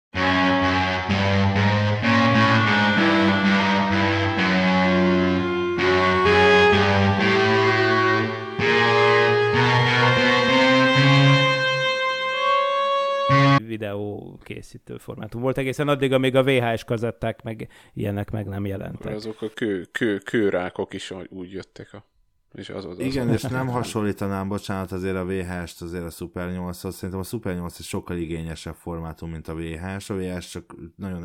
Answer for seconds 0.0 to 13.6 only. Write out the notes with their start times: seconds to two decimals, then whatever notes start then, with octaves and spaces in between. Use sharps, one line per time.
0.15 F#2 C#4
0.62 F#2
1.09 G2
1.56 G#2
2.02 A#2 C#4
2.34 A2
2.50 D4
2.66 G#2
2.97 G2 E4
3.28 D4
3.44 G2
3.60 D#4
3.90 G2 E4
4.37 F#2
4.84 F4
5.31 F4
5.78 F#2 F#4
6.25 F#2 G#4
6.72 G2 G4
7.19 A2 G4
7.66 F#4
8.13 G4
8.60 A#2 G#4
9.54 B2 A#4
9.85 B2
10.02 C5
10.17 B2
10.48 C3
10.95 C#3
12.36 C#5
13.30 C#3